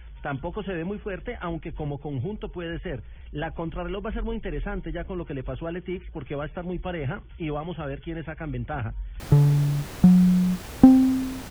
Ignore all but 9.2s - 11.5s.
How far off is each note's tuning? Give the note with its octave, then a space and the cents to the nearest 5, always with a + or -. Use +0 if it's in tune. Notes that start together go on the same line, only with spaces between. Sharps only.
D3 -30
F#3 -35
C4 -5